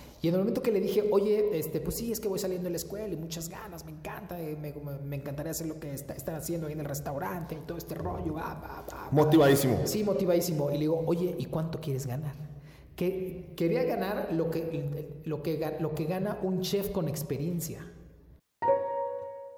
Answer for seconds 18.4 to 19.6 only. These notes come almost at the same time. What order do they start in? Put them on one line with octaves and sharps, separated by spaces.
A#5 B4 C#5